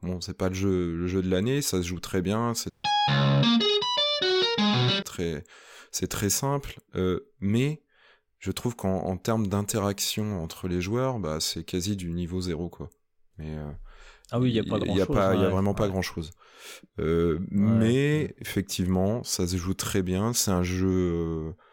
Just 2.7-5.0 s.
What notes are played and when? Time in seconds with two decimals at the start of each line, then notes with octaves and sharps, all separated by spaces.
2.85 G#5
3.08 C#2
3.43 A#3
3.61 G#4
3.82 B5
3.98 D5
4.22 F#4
4.42 A#4
4.58 G#3
4.73 B2
4.88 G3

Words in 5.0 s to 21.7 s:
très, c'est très simple, euh, mais je trouve qu'en en termes d'interaction entre les joueurs, bah, c'est quasi du niveau zéro, quoi. Mais euh, Ah oui, il y a pas grand il y a chose. pas, y a ouais. vraiment pas Ouais. grand chose. Euh, Mais effectivement, ça se joue très bien. C'est un jeu, euh,